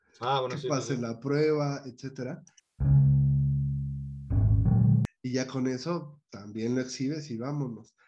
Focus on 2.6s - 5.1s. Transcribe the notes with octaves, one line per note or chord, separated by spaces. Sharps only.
C#2 C#3
D#1 G#1 C#4
A#2 D3 F#3 G#3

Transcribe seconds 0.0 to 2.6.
Ah, bueno, que pase la prueba, etcétera.